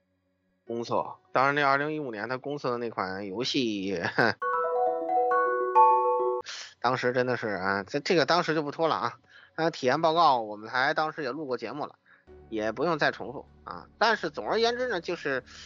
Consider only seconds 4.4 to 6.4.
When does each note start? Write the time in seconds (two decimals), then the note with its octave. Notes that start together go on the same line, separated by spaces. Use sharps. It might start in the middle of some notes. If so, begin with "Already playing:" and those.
4.42 B4 C#6 F#6
4.53 B4 B5 E6
4.64 E5
4.72 B4 F#5
4.86 E4 E5
5.01 E4
5.09 F#5
5.16 B4
5.31 B4 C#6 F#6
5.46 F#4
5.61 F#4
5.75 B4 A5 C#6
5.91 F#4
6.04 B4
6.20 F#4